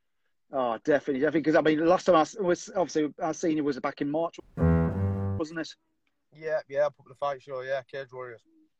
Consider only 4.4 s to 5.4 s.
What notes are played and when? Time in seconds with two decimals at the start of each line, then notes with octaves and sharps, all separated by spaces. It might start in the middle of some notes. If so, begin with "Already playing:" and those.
4.58 E2
4.93 G2